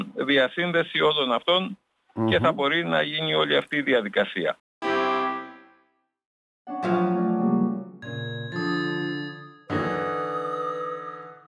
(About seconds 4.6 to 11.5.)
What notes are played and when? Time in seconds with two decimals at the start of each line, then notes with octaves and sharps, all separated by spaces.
4.82 G1 C4 E4 G4
6.67 C#4 D4 F#5
6.83 F3 F#3 F5 G#5
7.13 A3 C#4 D5
7.38 C#3 G3 A#3
8.02 A#2 C#3 G#6
8.52 D3 F3 D#6 G#6 A6
9.70 G1 D#2 D3 E3 F#3 D#4 B4 D#6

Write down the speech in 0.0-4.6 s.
διασύνδεση όλων αυτών και θα μπορεί να γίνει όλη αυτή η διαδικασία.